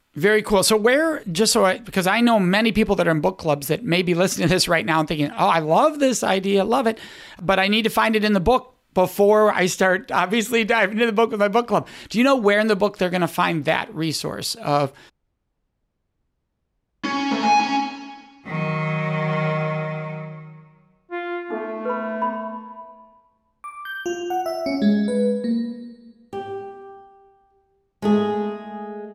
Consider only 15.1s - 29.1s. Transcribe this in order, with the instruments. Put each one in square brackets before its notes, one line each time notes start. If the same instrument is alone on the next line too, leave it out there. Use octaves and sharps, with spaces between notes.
[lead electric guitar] C#4
A3
G#5
C#4
[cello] D#3 F#3
[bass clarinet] F4
[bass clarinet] A3 [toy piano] D#4 A4
[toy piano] B4 B5
B5
[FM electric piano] D6
G6
F4
F#5
E5
C#4
G#3
B4
A#3
[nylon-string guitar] G4
G#3 A3 G#4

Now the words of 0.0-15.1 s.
Very cool. So where just so I because I know many people that are in book clubs that may be listening to this right now and thinking, "Oh, I love this idea, love it," but I need to find it in the book before I start obviously diving into the book with my book club. Do you know where in the book they're going to find that resource of